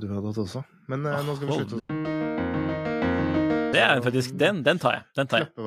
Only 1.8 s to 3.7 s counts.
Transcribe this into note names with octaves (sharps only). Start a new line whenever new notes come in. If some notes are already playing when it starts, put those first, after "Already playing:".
D#3
D#4
A#3
F2
D#3
D#4
A#3
F2
D#3
D#4
A#3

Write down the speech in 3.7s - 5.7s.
det er faktisk, den, den tar jeg. Den tar jeg. klappe